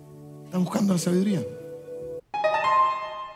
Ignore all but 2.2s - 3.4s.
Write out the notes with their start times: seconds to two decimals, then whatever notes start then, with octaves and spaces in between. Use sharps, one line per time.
2.34 G#5
2.44 D#5
2.54 A5
2.64 C6